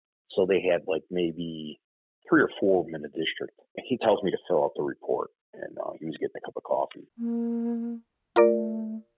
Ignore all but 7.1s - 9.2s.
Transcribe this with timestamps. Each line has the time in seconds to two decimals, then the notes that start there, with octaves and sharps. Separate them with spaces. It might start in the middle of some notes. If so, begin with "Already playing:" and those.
7.18 A#3
8.36 A3 F4 A#4 D5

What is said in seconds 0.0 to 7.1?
So they had like maybe three or four of them in the district. And he tells me to fill out the report. And uh, he was getting a cup of coffee.